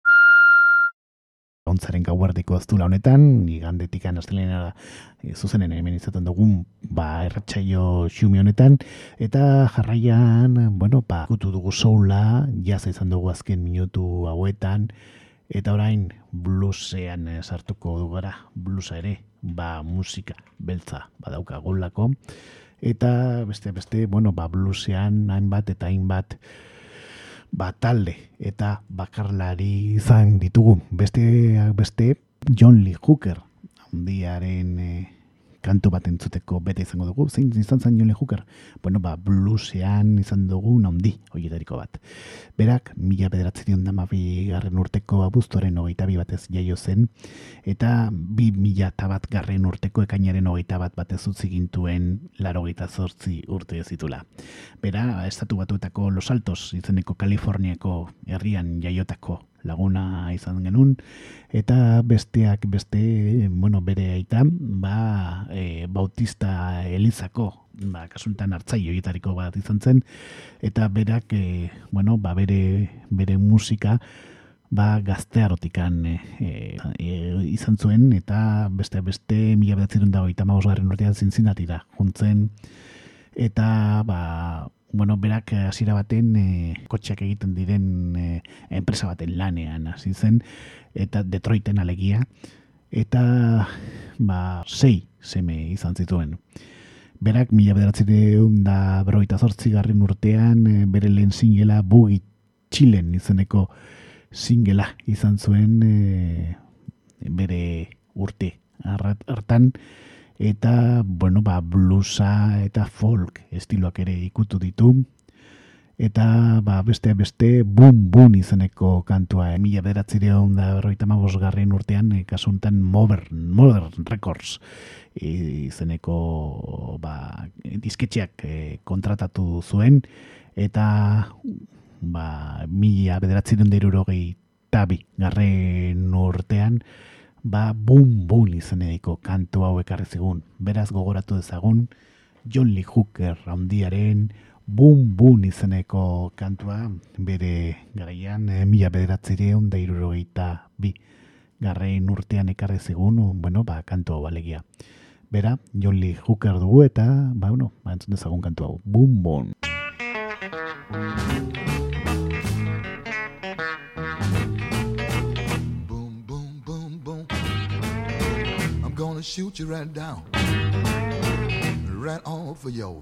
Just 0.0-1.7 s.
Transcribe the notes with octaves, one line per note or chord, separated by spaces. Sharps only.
F6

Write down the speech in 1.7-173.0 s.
ontzaren gauardiko aztula honetan igandetik anastelena e, zuzenen hemen izaten dugun ba erratsaio xumi honetan eta jarraian bueno ba gutu dugu soula jaza izan dugu azken minutu hauetan eta orain bluesean sartuko du gara bluesa ere ba musika beltza badauka golako eta beste beste bueno ba bluesean hainbat eta hainbat ba talde eta bakarlari izan ditugu. Beste beste John Lee Hooker handiaren e, kantu bat entzuteko bete izango dugu, zein izan zain jole juker? Bueno, ba, bluesean izan dugu naundi, horietariko bat. Berak, mila bederatzen damabi garren urteko abuztoren hogeita bi batez jaio zen, eta bi mila eta bat garren urteko ekainaren hogeita bat batez utzi gintuen laro zortzi urte zitula. Bera, estatu batuetako Los Altos, izeneko Kaliforniako herrian jaiotako laguna izan genuen. Eta besteak beste bueno bere aita ba e, bautista elizako ba kasuntan hartzai hoietariko bat izan zen. Eta berak e, bueno ba bere bere musika ba, gaztearotikan e, e, izan zuen, eta beste beste mila bedatzerun dago eta mausgarren urtean zintzinatira juntzen, eta ba, bueno, berak hasiera baten e, kotxeak egiten diren e, enpresa baten lanean hasi zen, eta Detroiten alegia, eta ba, sei seme izan zituen. Berak mila bederatzireun da berroita zortzigarren urtean bere lehen zingela bugi txilen izeneko singela izan zuen e, bere urte hartan eta bueno ba bluesa eta folk estiloak ere ikutu ditu. Eta ba beste beste bum bum izeneko kantua emila beratzireon da berroita garren urtean e, kasuntan modern, modern records izeneko ba, disketxeak e, kontratatu zuen. Eta ba, mila bederatziren derurogei tabi garren urtean, ba, bum bum izeneko kantu hau ekarri zigun. Beraz gogoratu dezagun, John Lee Hooker handiaren bum bum izeneko kantua, bere garaian, e, mila bederatzireun derurogei bi garren urtean ekarri zigun, bueno, ba, kantu hau balegia. Bera, John Lee Hooker dugu eta, ba, bueno, ba, entzun dezagun kantu hau, bum bum. Gonna shoot you right down, right off of your